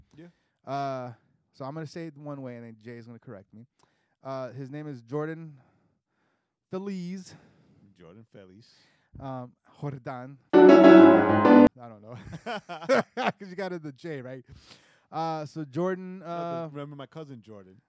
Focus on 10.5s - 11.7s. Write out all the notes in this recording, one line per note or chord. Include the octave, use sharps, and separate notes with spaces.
F#3 D4 F#4
F#3 C#4 E4
F#3 C#4 E4
G#2
G#2
G#2
B3 D4